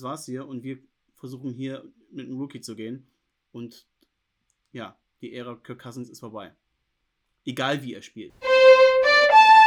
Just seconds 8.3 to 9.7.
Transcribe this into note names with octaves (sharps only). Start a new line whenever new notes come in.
C5
D5
A5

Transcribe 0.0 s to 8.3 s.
war's hier und wir versuchen hier mit einem Rookie zu gehen. Und ja, die Ära Kirk Cousins ist vorbei. Egal wie er spielt.